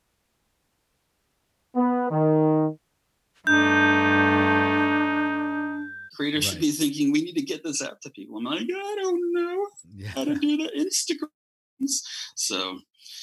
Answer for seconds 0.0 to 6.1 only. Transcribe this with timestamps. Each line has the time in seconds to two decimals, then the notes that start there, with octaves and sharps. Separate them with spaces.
1.76 B3
2.11 D#3
3.47 G2 A3 D4 D#4 G6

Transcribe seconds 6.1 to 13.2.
Creators right. should be thinking, we need to get this out to people. I'm like, I don't know yeah. how to do the Instagram so,